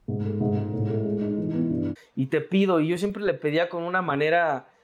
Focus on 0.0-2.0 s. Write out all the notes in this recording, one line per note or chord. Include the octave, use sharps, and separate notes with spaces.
G#2
A3
G#2
G#3
A2
A3
G#3
D#4
E3
B3
G2